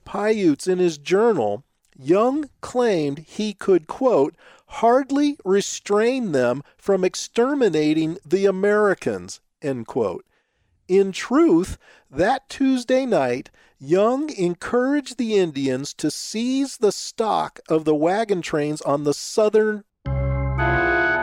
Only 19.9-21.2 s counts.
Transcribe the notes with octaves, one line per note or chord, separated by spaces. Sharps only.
C2 C3 C#4
E2 E4 F4 G#4 F#5 A5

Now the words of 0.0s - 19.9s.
Paiutes in his journal, Young claimed he could, quote, hardly restrain them from exterminating the Americans, end quote. In truth, that Tuesday night, Young encouraged the Indians to seize the stock of the wagon trains on the southern